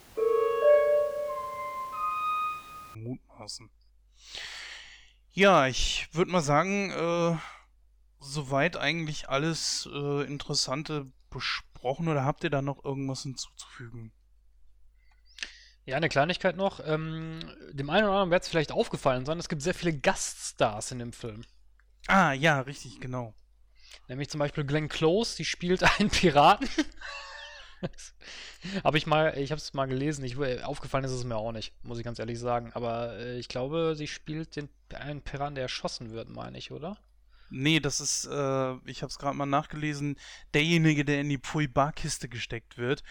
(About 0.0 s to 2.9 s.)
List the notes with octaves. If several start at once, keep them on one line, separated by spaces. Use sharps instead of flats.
A4 A#4 C#5
D5
C6
D#6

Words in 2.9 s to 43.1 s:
mutmaßen. Ja, ich würde mal sagen, äh, soweit eigentlich alles äh, Interessante besprochen oder habt ihr da noch irgendwas hinzuzufügen? Ja, eine Kleinigkeit noch. Ähm, dem einen oder anderen wird es vielleicht aufgefallen sein, es gibt sehr viele Gaststars in dem Film. Ah, ja, richtig, genau. Nämlich zum Beispiel Glenn Close, die spielt einen Piraten. habe ich mal, ich habe es mal gelesen. Ich, aufgefallen ist es mir auch nicht, muss ich ganz ehrlich sagen. Aber äh, ich glaube, sie spielt den einen Piran, der erschossen wird, meine ich, oder? Nee, das ist, äh, ich habe es gerade mal nachgelesen, derjenige, der in die Pui-Bar-Kiste gesteckt wird.